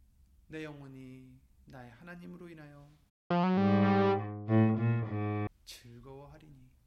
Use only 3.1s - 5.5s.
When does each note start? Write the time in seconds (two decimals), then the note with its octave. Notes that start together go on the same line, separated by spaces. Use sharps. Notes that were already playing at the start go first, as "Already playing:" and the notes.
3.30 F3
3.43 F#3
3.57 G#2 G3
4.48 A2
4.78 A#2
5.07 G#2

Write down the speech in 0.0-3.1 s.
내 영혼이 나의 하나님으로 인하여